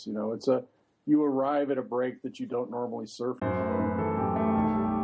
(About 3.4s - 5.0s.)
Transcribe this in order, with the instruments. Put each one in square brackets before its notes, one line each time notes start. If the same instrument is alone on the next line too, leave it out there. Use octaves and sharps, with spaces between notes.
[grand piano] F#2 C5
A3
B4
F#2
E3 A4
F#2 G4
A3 G4
B1 A4
G3
G4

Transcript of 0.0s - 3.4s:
You know, it's a you arrive at a break that you don't normally surf.